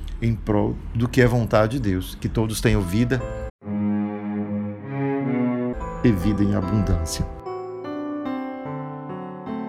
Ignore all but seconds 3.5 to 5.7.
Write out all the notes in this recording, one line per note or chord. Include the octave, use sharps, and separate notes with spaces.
G#2
G#2
C#3
B2